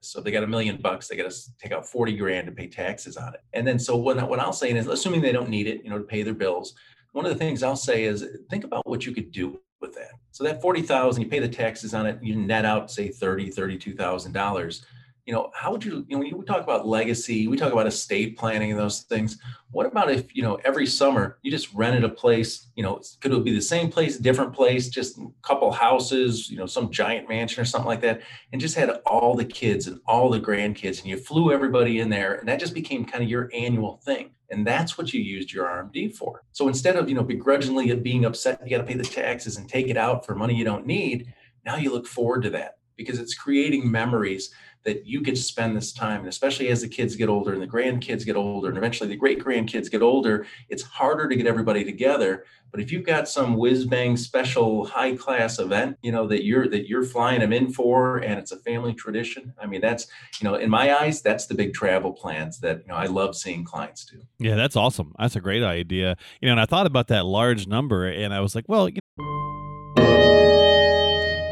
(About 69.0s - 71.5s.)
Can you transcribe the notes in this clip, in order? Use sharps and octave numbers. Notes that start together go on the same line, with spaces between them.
G1 D3 C6
E2 A#2 D3 D#3 G#3 G#4 D5 D#5